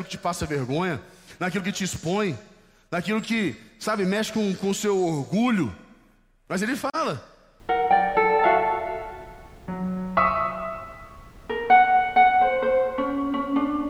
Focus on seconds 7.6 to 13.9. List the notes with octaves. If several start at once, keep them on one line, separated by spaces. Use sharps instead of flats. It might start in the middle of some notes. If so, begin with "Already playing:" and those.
A#4 F#5
D5 G5
A4
F#4 E5 F5 A5
F#3
E5 C#6 D#6 E6
A#4
F#5
F#5
C5
C5
C#4
C#4
D4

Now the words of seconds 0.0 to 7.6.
que te passa vergonha, naquilo que te expõe, naquilo que, sabe, mexe com o seu orgulho? Mas ele fala: